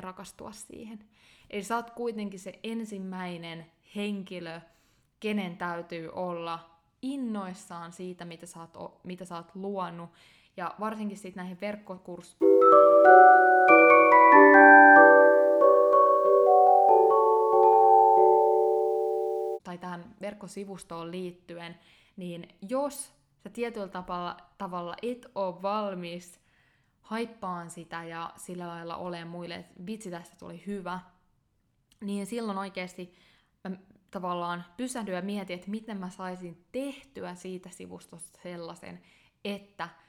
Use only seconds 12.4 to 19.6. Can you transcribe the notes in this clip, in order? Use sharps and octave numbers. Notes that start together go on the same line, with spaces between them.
E4 G4 B4
E6
D5 D6
F#4 C#5 F#5 F#6
E4 B4 D5 D6 D7
C#6 C#7
B5 B6
D4 G4 D5 A5 A6
G5 G6
E4 G4 B4 D5 D6
G4 B4 C#5 D5 C#6
C#5 C#6
G4 B4 D5
F#5
G5
F#4 A4 C#5 A5
C#5 C#6
F#4 A4 C#5 G5
A5
G5
F#4 A4 D5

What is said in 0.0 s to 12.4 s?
rakastua siihen. Eli sä oot kuitenkin se ensimmäinen henkilö, kenen täytyy olla innoissaan siitä, mitä sä oot, mitä sä oot luonut, ja varsinkin sitten näihin verkkokurs-